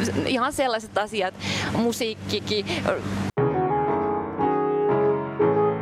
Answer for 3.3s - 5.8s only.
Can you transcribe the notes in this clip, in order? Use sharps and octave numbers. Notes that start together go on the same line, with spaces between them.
E1 D#2 C#3 E3 G#4
F#4
G#4
F#1 F#2 D#3 A3 E4
D#3 F#3 C#4 F#4 G#4
F#2 C#3 G#3 C#4 E4
A1 A2 E3 A3 G#4
G#4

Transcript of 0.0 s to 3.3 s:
ihan sellaiset asiat, musiikkikin,